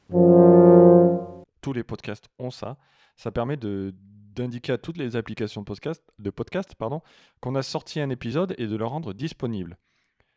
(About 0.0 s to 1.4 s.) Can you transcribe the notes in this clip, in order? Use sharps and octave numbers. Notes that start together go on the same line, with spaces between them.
F#2 F3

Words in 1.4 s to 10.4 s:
tous les podcasts ont ça. Ça permet d'indiquer à toutes les applications de podcast, qu'on a sorti un épisode et de le rendre disponible.